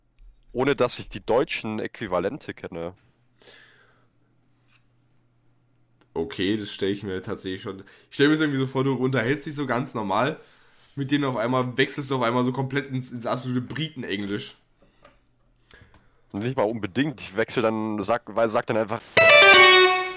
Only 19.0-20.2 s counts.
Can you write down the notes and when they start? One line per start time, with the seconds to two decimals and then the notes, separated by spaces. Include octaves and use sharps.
19.18 E5
19.30 D5
19.42 G4
19.54 F#4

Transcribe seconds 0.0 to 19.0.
ohne dass ich die deutschen Äquivalente kenne. Okay, das stelle ich mir tatsächlich schon. Ich stelle mir das irgendwie so vor, du unterhältst dich so ganz normal, mit denen auf einmal wechselst du auf einmal so komplett ins, ins absolute Briten-Englisch. Nicht mal unbedingt. Ich wechsle dann, sag, weil sag dann einfach